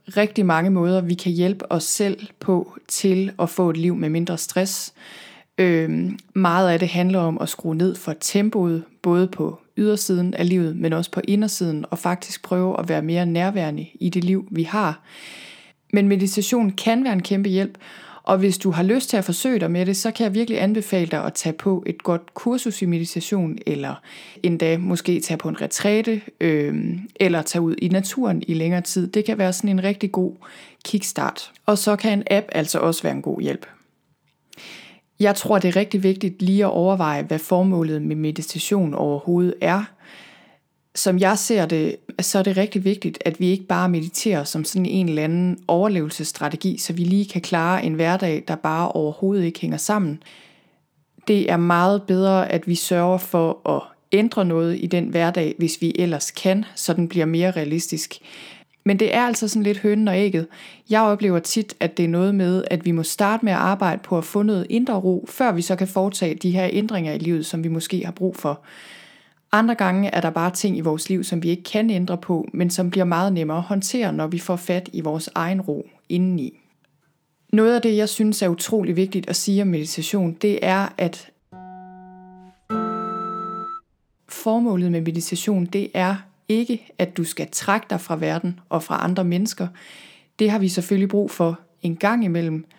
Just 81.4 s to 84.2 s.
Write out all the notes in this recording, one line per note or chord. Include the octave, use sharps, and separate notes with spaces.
F#3
F3 G3 A3 E6